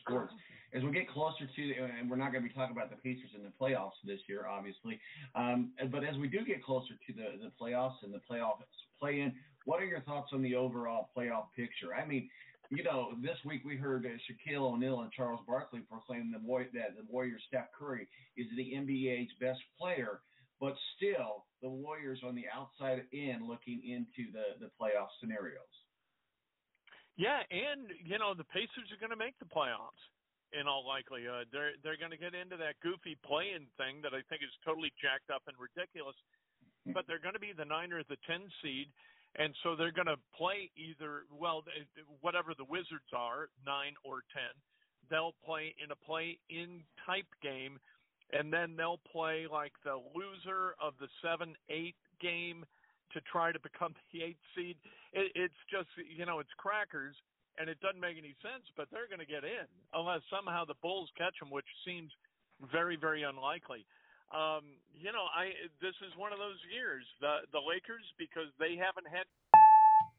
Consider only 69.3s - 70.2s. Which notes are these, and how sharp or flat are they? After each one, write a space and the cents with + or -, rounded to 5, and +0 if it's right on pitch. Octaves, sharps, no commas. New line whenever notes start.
A5 -20